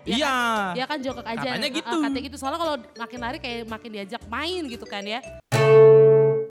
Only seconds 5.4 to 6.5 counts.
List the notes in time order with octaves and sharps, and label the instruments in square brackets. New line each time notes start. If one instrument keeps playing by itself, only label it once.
[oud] C#3 A3 A4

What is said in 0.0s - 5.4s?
ya Iya. Kan? Ya kan jongkok aja. Katanya Eh, gitu. katanya gitu. Soalnya kalau makin lari kayak makin diajak main gitu kan ya.